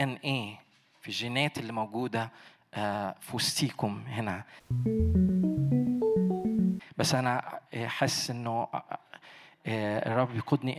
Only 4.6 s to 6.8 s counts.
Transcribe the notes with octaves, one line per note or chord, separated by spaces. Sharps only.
B2
A3
E2
F#3
F#3
D#4
C#3
B3
B3
A4
F#3
F#4
A3
F#3